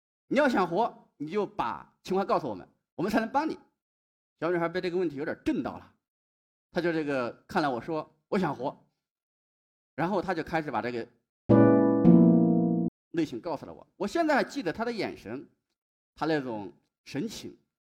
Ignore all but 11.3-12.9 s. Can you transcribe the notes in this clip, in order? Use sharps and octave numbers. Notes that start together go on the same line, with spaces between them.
A#2 G#3 C#4 E4 B4 D5
F3 A#3 B3 E4